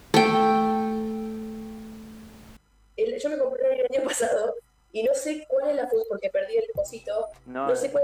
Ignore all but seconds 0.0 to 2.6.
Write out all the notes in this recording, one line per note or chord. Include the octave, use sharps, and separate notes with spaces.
A3 G5